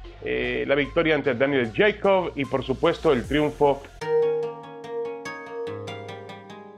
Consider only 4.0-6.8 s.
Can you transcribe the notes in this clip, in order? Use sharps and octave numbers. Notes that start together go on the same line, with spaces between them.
D#3 A#4
C#4
A#3
C#4
A#3
C#4
D#4 C#5
A#3
G#2
G3 F5
G3
G3
G#3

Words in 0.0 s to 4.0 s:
eh, la victoria ante Daniel Jacob y por supuesto el triunfo